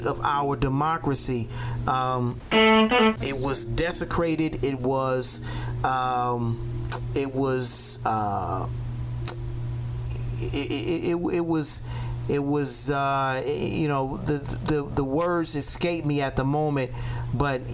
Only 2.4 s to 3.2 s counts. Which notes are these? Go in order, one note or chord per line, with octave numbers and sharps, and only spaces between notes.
A3
B3
A3